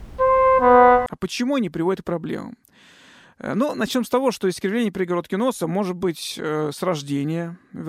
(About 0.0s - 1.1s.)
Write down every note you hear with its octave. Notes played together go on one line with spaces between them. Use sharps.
C5
B3